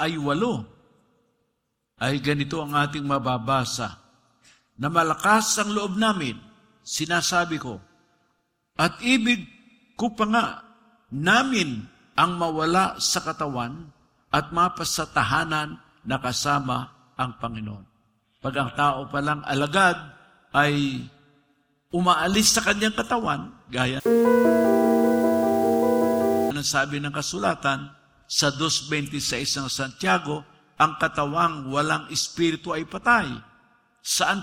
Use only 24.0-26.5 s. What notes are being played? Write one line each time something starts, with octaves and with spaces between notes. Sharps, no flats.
A#3
B4
E4
G4
A#3
B4
E4
G4
A#3
B4
E4
G4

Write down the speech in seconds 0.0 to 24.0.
ay walo ay ganito ang ating mababasa na malakas ang loob namin, sinasabi ko, at ibig ko pa nga namin ang mawala sa katawan at mapasatahanan na kasama ang Panginoon. Pag ang tao palang alagad ay umaalis sa kanyang katawan, gaya